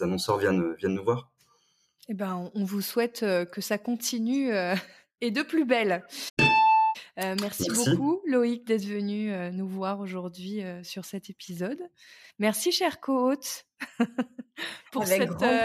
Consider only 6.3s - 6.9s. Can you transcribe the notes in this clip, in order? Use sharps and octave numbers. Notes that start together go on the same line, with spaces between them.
A5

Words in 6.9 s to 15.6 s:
Euh, merci, beaucoup Loïc d'être venu euh, nous voir aujourd'hui euh, sur cet épisode. Merci cher co-hôte pour, cette,